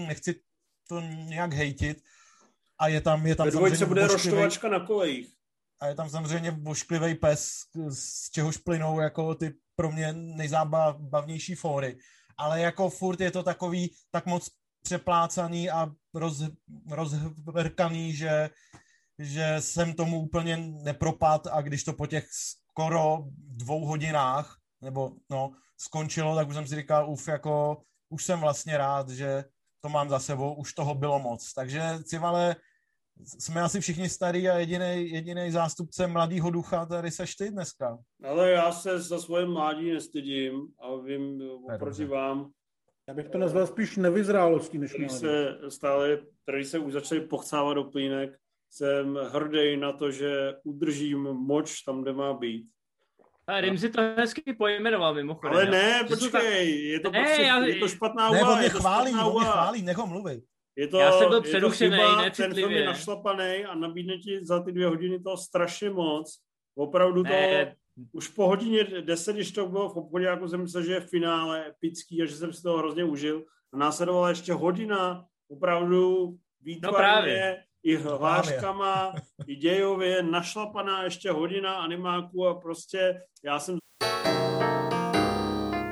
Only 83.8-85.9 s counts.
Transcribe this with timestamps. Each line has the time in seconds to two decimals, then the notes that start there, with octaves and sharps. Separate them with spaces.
84.01 A3 C#4 F#4 A4 A#4 E5
84.24 F#2 C3 D#3 E5
84.60 A#3 D#4 A4
84.91 F3 A#3
85.14 C#2 G#2 B2 G4 F5
85.73 F4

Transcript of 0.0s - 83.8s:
nechci to nějak hejtit, a je tam, je tam samozřejmě bude roštovačka na kolejích. A je tam samozřejmě bošklivý pes, z čehož plynou jako ty pro mě nejzábavnější fóry. Ale jako furt je to takový tak moc přeplácaný a roz, rozhrkaný, že, že jsem tomu úplně nepropad a když to po těch skoro dvou hodinách nebo no, skončilo, tak už jsem si říkal, uf, jako už jsem vlastně rád, že to mám za sebou, už toho bylo moc. Takže Civale, jsme asi všichni starý a jediný jediný zástupce mladého ducha tady seš ty dneska. Ale já se za svoje mládí nestydím a vím oproti vám. Já bych to nazval spíš nevyzrálostí, než mládí. se stále, který se už začali pochcávat do plínek, jsem hrdý na to, že udržím moč tam, kde má být. A Rim si to hezky pojmenoval mimochodem. Ale ne, počkej, je to, ne, prostě, já, je to špatná úvaha. Ne, on mě chválí, on mě chválí, nech ho mluvit. Je to, Já jsem byl přerušený, Ten film je našlapaný a nabídne ti za ty dvě hodiny toho strašně moc. Opravdu to, ne. už po hodině deset, když to bylo v obchodě, jako jsem myslel, že je finále epický a že jsem si to hrozně užil. A následovala ještě hodina opravdu výtvarně, no i hláškama, i dějově, našlapaná ještě hodina animáku a prostě já jsem